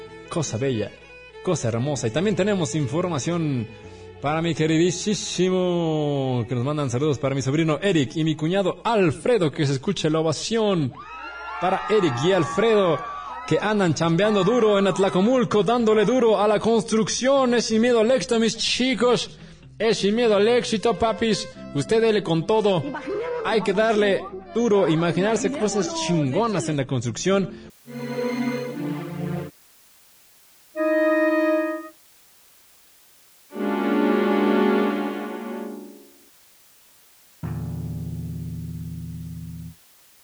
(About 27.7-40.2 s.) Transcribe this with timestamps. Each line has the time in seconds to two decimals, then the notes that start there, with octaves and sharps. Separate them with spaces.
27.84 C#3 A#3 B3 B4 C7
28.62 D3 E3 F3 D4
29.05 F#2 D3 F3
30.77 D#4 E4 D#5
33.55 G#3 A#3 C#4 D4 F4 F#4
37.43 E2 A#2 D3